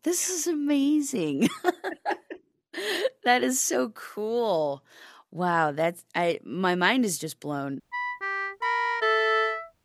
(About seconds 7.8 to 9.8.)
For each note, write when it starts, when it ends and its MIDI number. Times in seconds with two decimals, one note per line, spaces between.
7.93 8.13 83
8.21 8.49 67
8.62 8.99 70
8.62 8.97 83
9.02 9.53 69
9.02 9.65 76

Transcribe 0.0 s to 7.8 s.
This is amazing. that is so cool. Wow, that's I my mind is just blown.